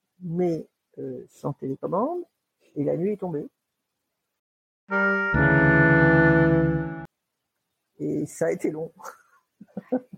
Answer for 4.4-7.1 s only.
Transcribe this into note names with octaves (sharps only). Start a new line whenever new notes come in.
G3 A#4
D2 C#3 E3 D4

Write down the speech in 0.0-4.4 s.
mais euh, sans télécommande, et la nuit est tombée.